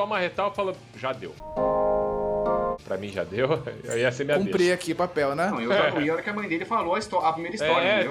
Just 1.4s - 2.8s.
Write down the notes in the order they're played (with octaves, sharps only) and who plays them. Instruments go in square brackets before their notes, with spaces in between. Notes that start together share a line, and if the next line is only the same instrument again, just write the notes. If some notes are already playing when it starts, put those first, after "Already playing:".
Already playing: [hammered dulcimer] D#4
D#3 G#3 C4 F4
F3 A#3 F4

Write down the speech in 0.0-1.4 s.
a marretar, eu falo, já deu.